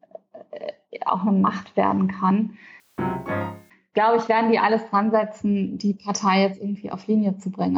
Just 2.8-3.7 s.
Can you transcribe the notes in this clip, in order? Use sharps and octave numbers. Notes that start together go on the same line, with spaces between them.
C#2 C3 F#3
G#2 F3 G#3 C#4 C#6
A#5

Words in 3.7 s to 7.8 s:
glaube ich, werden die alles dran setzen, die Partei jetzt irgendwie auf Linie zu bringen.